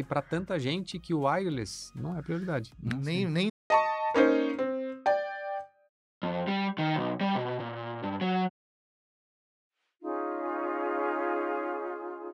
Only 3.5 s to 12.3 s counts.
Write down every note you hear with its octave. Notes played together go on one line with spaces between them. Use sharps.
D#5 A5 C#6
A#3 C#4 D#4 C5
C4
D5 G5
F2
G3
D#3
B1
G3
B2
A#2
G2
F#3
C#4 D#4 F4 G#4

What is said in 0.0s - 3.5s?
para tanta gente que o wireless não é prioridade. nem nem